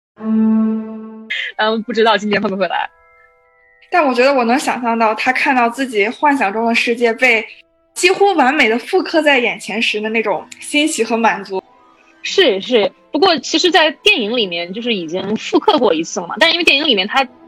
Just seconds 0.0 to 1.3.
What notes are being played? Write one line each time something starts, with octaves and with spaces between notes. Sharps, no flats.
G2 A3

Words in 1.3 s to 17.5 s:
嗯，不知道今年会不会来。但我觉得我能想象到他看到自己幻想中的世界被几乎完美的复刻在眼前时的那种欣喜和满足。是是，不过其实，在电影里面就是已经复刻过一次了嘛，但因为电影里面它。